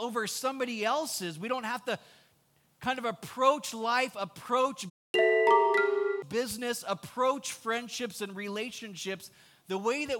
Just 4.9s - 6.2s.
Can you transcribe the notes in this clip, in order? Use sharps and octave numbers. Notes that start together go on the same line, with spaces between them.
F#4 A4 E5 B6 F7
G4 G#4 A#5 D6
F6 B6